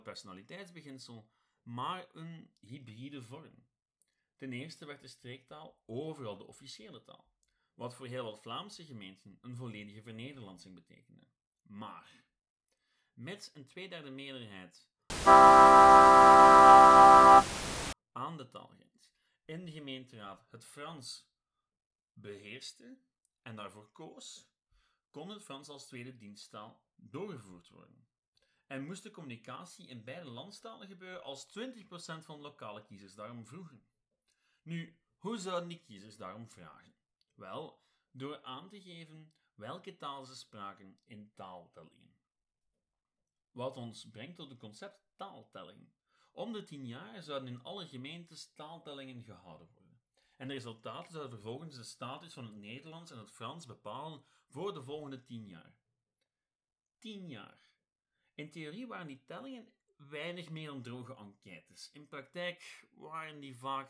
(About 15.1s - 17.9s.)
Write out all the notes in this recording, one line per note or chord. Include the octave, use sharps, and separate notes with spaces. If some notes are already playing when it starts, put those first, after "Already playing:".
G3 C4 E4 G4